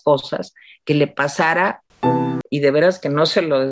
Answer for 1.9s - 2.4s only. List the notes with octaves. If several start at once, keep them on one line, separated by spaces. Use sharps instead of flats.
C3 E3 B3 A5